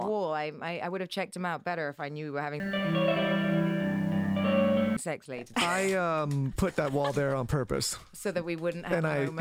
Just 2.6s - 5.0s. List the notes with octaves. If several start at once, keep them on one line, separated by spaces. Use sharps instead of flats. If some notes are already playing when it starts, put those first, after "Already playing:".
Already playing: G3
D5
E3
C#5
E5
G3 D5
E3
G2
G2
D5
A3 C#5
A3